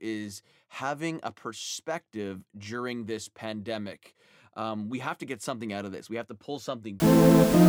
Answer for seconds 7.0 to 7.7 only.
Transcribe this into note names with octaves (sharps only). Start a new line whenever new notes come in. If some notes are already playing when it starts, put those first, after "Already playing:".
E3 A3 C4
F3 D#4